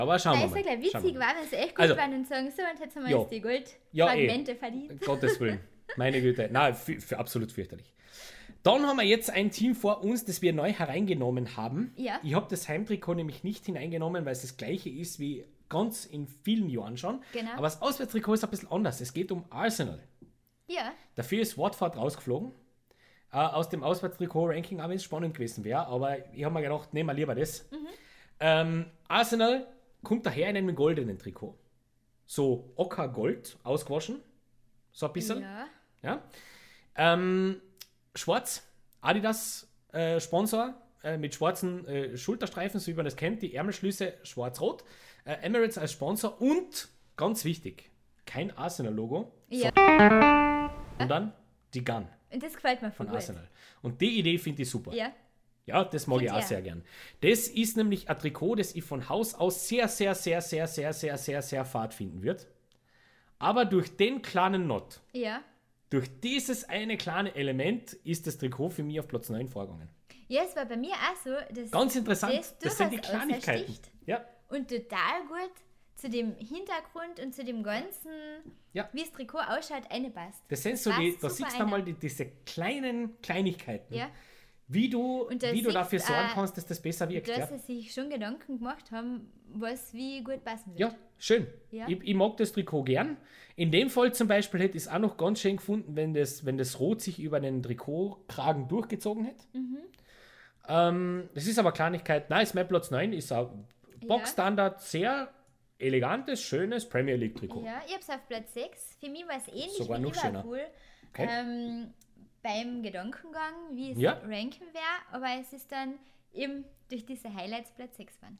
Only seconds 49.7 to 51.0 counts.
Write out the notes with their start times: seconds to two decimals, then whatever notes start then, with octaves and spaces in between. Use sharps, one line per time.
49.77 G4
49.88 D#4
49.99 G#3
50.10 A3
50.21 D4